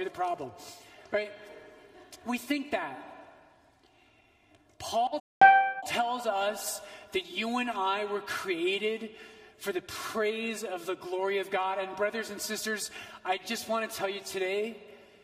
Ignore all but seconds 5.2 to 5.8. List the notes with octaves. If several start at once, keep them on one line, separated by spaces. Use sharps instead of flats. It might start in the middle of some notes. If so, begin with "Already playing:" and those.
G5